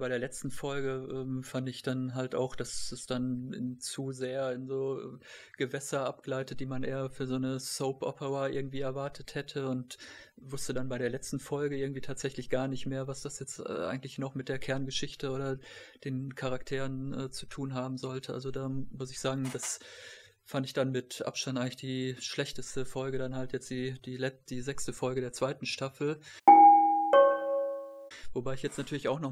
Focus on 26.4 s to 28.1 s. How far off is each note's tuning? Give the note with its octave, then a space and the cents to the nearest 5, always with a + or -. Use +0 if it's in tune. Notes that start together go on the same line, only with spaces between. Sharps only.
E4 -45 G#5 -40
C#5 +0 C#6 -30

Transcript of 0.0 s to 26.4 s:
bei der letzten Folge ähm, fand ich dann halt auch, dass es dann in, zu sehr in so Gewässer abgleitet, die man eher für so eine Soap Opera irgendwie erwartet hätte und wusste dann bei der letzten Folge irgendwie tatsächlich gar nicht mehr, was das jetzt äh, eigentlich noch mit der Kerngeschichte oder den Charakteren äh, zu tun haben sollte. Also da muss ich sagen, dass fand ich dann mit Abstand eigentlich die schlechteste Folge dann halt jetzt die die die sechste Folge der zweiten Staffel,